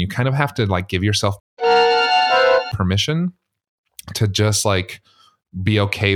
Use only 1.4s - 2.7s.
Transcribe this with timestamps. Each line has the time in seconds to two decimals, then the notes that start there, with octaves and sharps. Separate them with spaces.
1.62 A#4 F#5 A5 F6
2.31 B4 C5 E5